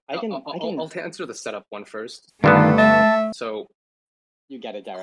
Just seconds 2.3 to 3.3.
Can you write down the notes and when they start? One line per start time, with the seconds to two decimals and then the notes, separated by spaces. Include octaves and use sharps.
2.44 G2 D3 D#3 A3 B3 F4 A4
2.78 E5 A5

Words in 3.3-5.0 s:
So you get it, Derek.